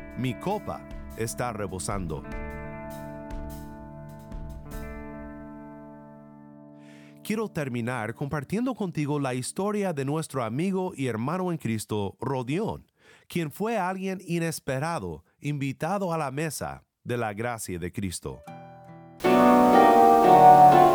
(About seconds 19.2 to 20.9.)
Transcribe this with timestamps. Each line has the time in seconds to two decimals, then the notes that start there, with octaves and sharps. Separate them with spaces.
19.24 B2 F#3 A3 D4
19.73 A#3 D#4 G4 A#4
20.22 D3 F#3 A3
20.71 A3 C4 F4 A4